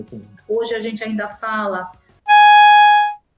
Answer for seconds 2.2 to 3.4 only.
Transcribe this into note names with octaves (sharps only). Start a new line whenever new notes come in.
G#5